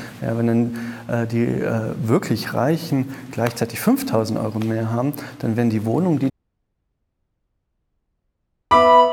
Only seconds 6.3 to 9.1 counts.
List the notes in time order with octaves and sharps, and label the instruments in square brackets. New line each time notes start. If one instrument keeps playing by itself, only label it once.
[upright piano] B3 E5 D6 [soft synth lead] B5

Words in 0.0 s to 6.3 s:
Ja, wenn dann äh, die äh, wirklich Reichen gleichzeitig 5000 Euro mehr haben, dann werden die Wohnungen, die